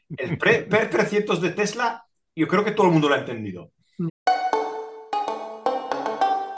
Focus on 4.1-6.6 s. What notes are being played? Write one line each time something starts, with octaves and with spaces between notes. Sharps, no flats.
F#5
A4
G#4
A3
C4
C#3
A3
G4